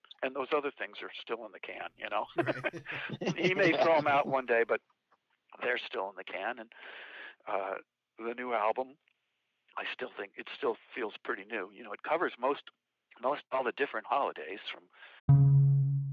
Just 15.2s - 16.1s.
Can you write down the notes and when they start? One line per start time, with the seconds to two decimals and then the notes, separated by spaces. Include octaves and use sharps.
15.29 C#3